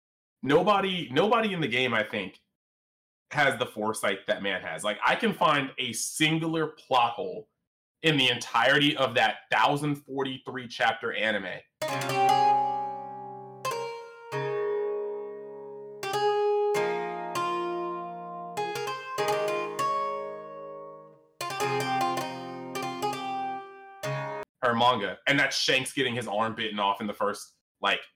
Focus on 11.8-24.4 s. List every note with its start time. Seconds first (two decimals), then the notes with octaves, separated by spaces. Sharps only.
11.82 D#4
11.88 C3 G3 C#4 F4
12.01 F4
12.09 G4
12.29 G#4
13.65 C5
13.71 A#4
14.32 C#3 G#3 D#4
16.03 G4
16.13 G#4
16.75 F3 A#3 D#4
17.35 F4
18.57 G#4
18.75 A#4
18.87 C5
19.18 D#3 G#3 D#4 G#4
19.28 G#4
19.32 G4
19.48 F4
19.79 C#5
21.41 F4
21.50 G4
21.60 C3 F3 C4 G#4
21.80 G4
22.01 F4
22.17 F4
22.21 D#4
22.75 G4
22.82 F4
23.02 G#4
23.13 G4
24.03 C#3 G#3 D#4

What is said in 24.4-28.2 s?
or manga and that's Shanks getting his arm bitten off in the first like